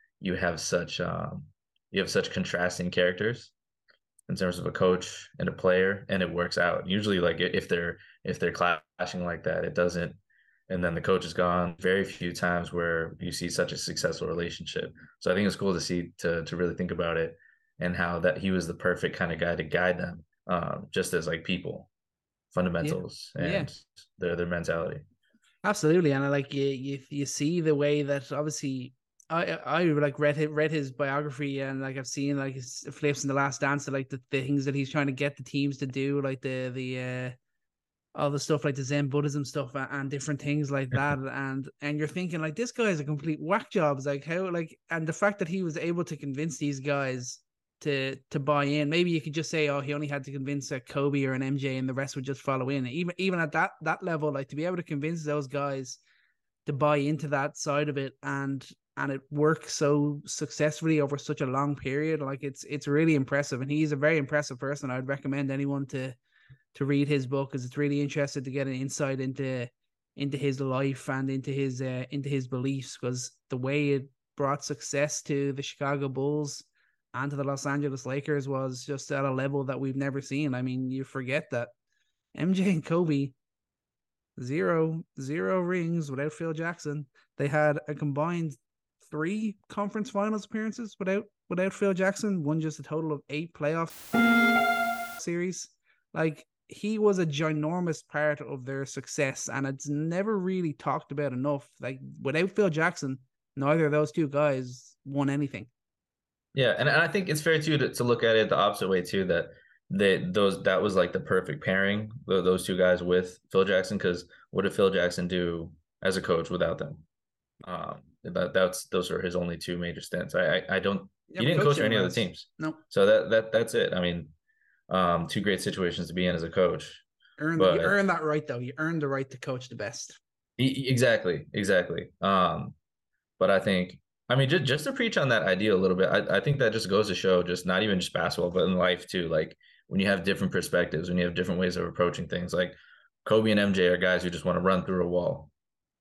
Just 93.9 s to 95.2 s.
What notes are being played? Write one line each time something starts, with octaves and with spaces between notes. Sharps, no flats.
A#3 B3 G#4 F5
F#5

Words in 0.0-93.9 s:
you have such um, you have such contrasting characters in terms of a coach and a player, and it works out. Usually, like if they're if they're clashing like that, it doesn't. And then the coach is gone. Very few times where you see such a successful relationship. So I think it's cool to see to to really think about it and how that he was the perfect kind of guy to guide them, um, just as like people, fundamentals, yeah. and yeah. their their mentality. Absolutely, and I like you, you. You see the way that obviously I I like read his, read his biography and like I've seen like his flips in the Last Dance, like the, the things that he's trying to get the teams to do, like the the uh all the stuff like the Zen Buddhism stuff and, and different things like that, and and you're thinking like this guy is a complete whack job. It's like how like and the fact that he was able to convince these guys to to buy in. Maybe you could just say, oh, he only had to convince a Kobe or an MJ, and the rest would just follow in. Even even at that that level, like to be able to convince those guys to buy into that side of it and and it works so successfully over such a long period. Like it's it's really impressive, and he's a very impressive person. I'd recommend anyone to to read his book because it's really interesting to get an insight into into his life and into his uh, into his beliefs because the way it brought success to the Chicago Bulls and to the Los Angeles Lakers was just at a level that we've never seen. I mean, you forget that MJ and Kobe zero zero rings without Phil Jackson. They had a combined three conference finals appearances without without Phil Jackson, won just a total of eight playoff